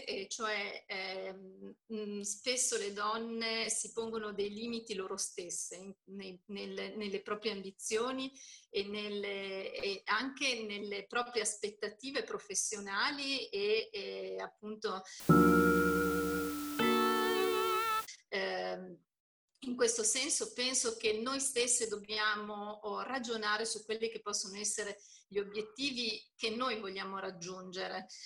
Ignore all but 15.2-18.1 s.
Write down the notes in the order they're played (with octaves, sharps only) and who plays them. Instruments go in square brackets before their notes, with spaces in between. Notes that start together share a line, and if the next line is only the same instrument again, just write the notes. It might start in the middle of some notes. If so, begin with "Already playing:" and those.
[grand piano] D#2 F3 F#3 [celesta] D4 E6 F6 [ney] A#4
[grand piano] A#3 B6 [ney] F#4 [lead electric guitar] A4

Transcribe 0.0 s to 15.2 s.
e cioè eh, spesso le donne si pongono dei limiti loro stesse nei, nelle, nelle, proprie ambizioni e, nelle, e, anche nelle proprie aspettative professionali e, e appunto